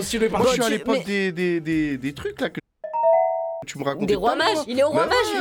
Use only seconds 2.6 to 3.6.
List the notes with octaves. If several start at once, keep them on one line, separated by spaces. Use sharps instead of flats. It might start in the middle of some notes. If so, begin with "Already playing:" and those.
D#5
A#5
E5
F#5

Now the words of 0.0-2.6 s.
stylo est moi, je suis à l'époque Mais- des, des, des, des trucs là que